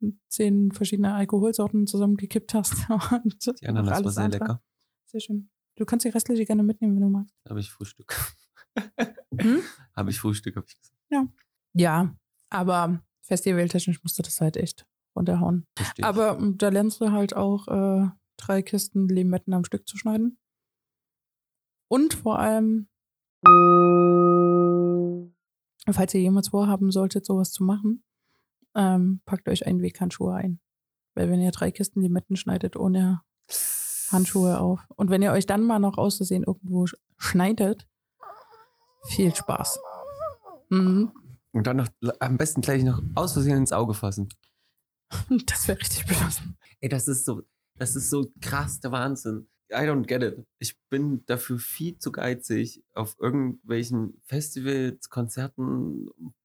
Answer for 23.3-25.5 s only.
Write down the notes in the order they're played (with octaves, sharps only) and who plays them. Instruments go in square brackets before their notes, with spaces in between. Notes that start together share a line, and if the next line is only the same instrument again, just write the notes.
[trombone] F3 [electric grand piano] D#6